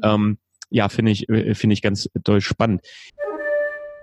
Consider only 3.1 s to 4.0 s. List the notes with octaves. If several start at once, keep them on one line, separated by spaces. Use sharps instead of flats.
D5
G#4
D#4
D5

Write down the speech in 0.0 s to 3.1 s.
Ähm, ja, finde ich, äh, finde ich ganz doll spannend.